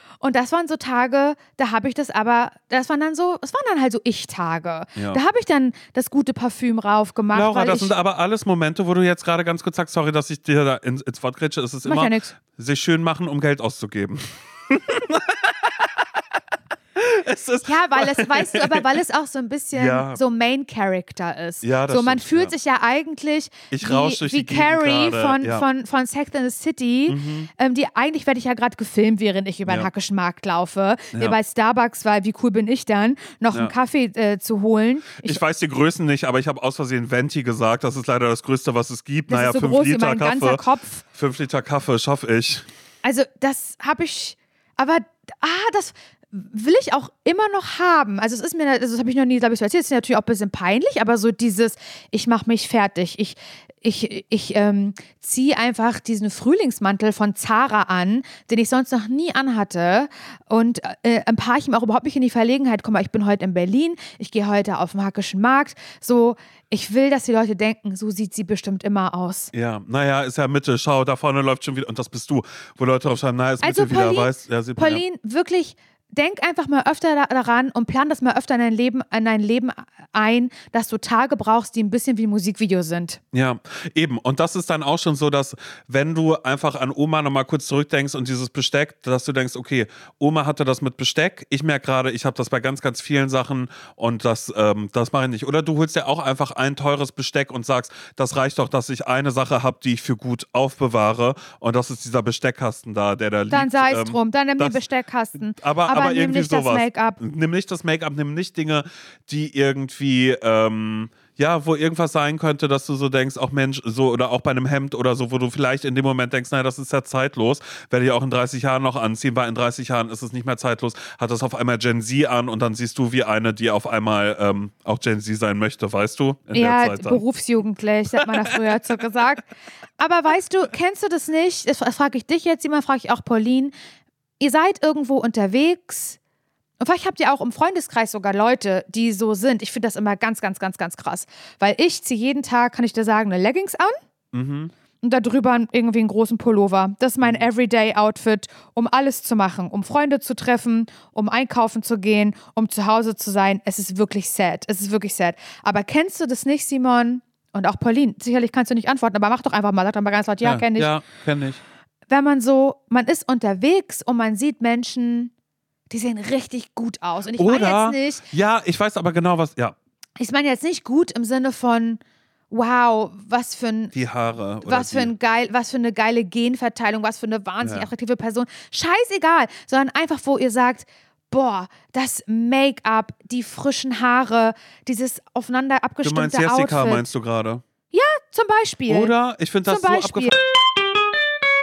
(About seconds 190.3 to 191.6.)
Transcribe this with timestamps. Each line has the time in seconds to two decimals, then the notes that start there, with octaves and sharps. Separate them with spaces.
190.32 C5
190.55 C6
190.77 G4
190.95 G#4
191.13 D5
191.43 C#5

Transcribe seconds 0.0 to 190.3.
und das waren so Tage, da habe ich das aber, das waren dann so, das waren dann halt so Ich-Tage. Ja. Da habe ich dann das gute Parfüm rauf gemacht. Laura, das sind aber alles Momente, wo du jetzt gerade ganz kurz sagst, sorry, dass ich dir da ins, ins Wort grätsche. Es ist Macht immer ja nix. sich schön machen, um Geld auszugeben. Ja, weil es, weißt du, aber weil es auch so ein bisschen Ja. so Main Character ist. Ja, das so, man stimmt, fühlt ja. sich ja eigentlich Ich wie, wie Carrie von, ja. Mhm. von, von Sex and the City. Ähm, die eigentlich werde ich ja gerade gefilmt, während ich über den. Hackischen Markt laufe. Ja. Wir bei Starbucks, weil wie cool bin ich dann, noch einen Kaffee äh, zu holen. ich, weiß die Größen nicht, aber ich habe aus Versehen Venti gesagt. Das ist leider das Größte, was es gibt. das naja, so 5 groß wie Liter Kaffee. Kopf. 5 Liter Kaffee schaffe ich. Also das habe ich, aber ah, das will ich auch immer noch haben. Also es ist mir, also das habe ich noch nie, glaube ich, so erzählt. Es ist natürlich auch ein bisschen peinlich, aber so dieses, ich mache mich fertig. Ich, ich, ich ähm, ziehe einfach diesen Frühlingsmantel von Zara an, den ich sonst noch nie anhatte. Und äh, ein paar ich mir auch überhaupt nicht in die Verlegenheit komme. Ich bin heute in Berlin, ich gehe heute auf den Hackischen Markt. So, ich will, dass die Leute denken, so sieht sie bestimmt immer aus. Ja, naja, ist ja Mitte. Schau, da vorne läuft schon wieder. Und das bist du, wo Leute drauf schreiben, na, ist Mitte Also wieder, Pauline, weißt ja, sieht man, ja. Pauline, wirklich, denk einfach mal öfter da- daran und plan das mal öfter in dein Leben, in dein Leben ein, dass du Tage brauchst, die ein bisschen wie ein Musikvideo sind. Ja, eben. Und das ist dann auch schon so, dass wenn du einfach an Oma nochmal kurz zurückdenkst und dieses Besteck, dass du denkst, okay, Oma hatte das mit Besteck. Ich merke gerade, ich habe das bei ganz, ganz vielen Sachen und das, ähm, das mache ich nicht. Oder du holst dir auch einfach ein teures Besteck und sagst, das reicht doch, dass ich eine Sache habe, die ich für gut aufbewahre. Und das ist dieser Besteckkasten da, der da liegt. Dann sei es Ähm, drum, dann nimm den Besteckkasten. aber, aber, nimm irgendwie nicht sowas. das Make-up. Nimm nicht das Make-up, nimm nicht Dinge, die irgendwie, ähm, ja, wo irgendwas sein könnte, dass du so denkst, auch Mensch, so oder auch bei einem Hemd oder so, wo du vielleicht in dem Moment denkst, naja, das ist ja zeitlos, werde ich auch in 30 Jahren noch anziehen, weil in 30 Jahren ist es nicht mehr zeitlos, hat das auf einmal Gen Z an und dann siehst du wie eine, die auf einmal ähm, auch Gen Z sein möchte, weißt du? In Ja, der Zeit berufsjugendlich, hat man da früher so gesagt. Aber weißt du, kennst du das nicht? Das frage ich dich jetzt, immer frage ich auch Pauline. Ihr seid irgendwo unterwegs und vielleicht habt ihr auch im Freundeskreis sogar Leute, die so sind. Ich finde das immer ganz, ganz, ganz, ganz krass. Weil ich ziehe jeden Tag, kann ich dir sagen, eine Leggings an Mhm. und darüber irgendwie einen großen Pullover. Das ist mein Everyday-Outfit, um alles zu machen, um Freunde zu treffen, um einkaufen zu gehen, um zu Hause zu sein. Es ist wirklich sad. Es ist wirklich sad. Aber kennst du das nicht, Simon? Und auch Pauline, sicherlich kannst du nicht antworten, aber mach doch einfach mal, sag doch mal ganz laut, ja, kenn ich. Ja, kenne ich. Wenn man so, man ist unterwegs und man sieht Menschen, die sehen richtig gut aus. Und ich meine jetzt nicht, ja, ich weiß aber genau, was, ja, ich meine jetzt nicht gut im Sinne von, wow, was für ein die Haare. Was die, für, ein geil, was für eine geile Genverteilung, was für eine wahnsinnig Ja. attraktive Person. Scheißegal, sondern einfach, wo ihr sagt, boah, das Make-up, die frischen Haare, dieses aufeinander Du abgestimmte meinst Jessica, Outfit. meinst du gerade? Zum Beispiel. Oder? Ich finde das Zum so Beispiel.